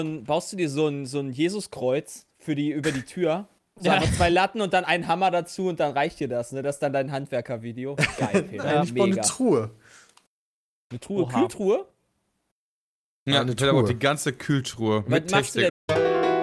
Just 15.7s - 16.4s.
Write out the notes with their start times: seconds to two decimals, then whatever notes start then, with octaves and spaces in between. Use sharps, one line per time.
15.89 D#3
15.95 E3 G4
16.05 F#4
16.14 F4
16.23 E4 F#4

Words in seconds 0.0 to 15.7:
ein, baust du dir so ein, so ein Jesuskreuz für die, über die Tür? So Ja. zwei Latten und dann einen Hammer dazu und dann reicht dir das, ne? Das ist dann dein Handwerkervideo. Geil, Peter. Nein, ich baue eine. Truhe. Eine Truhe, Oha. Kühltruhe? Ja, eine Truhe. die ganze Kühltruhe Was mit Technik,